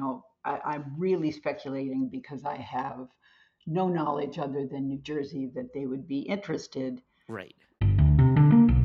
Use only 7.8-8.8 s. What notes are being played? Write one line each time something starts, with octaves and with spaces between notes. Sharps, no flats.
G1
D2
C3
D3
A#3
B1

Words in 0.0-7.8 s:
know, I, am really speculating because I have no knowledge other than New Jersey that they would be interested. Right.